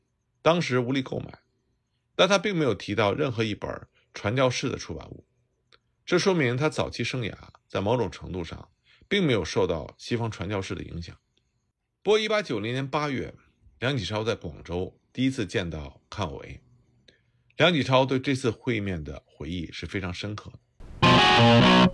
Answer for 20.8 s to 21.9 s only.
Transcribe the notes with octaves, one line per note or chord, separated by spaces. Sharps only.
B2 F3
F#4 G#4
A#2
B1 F#3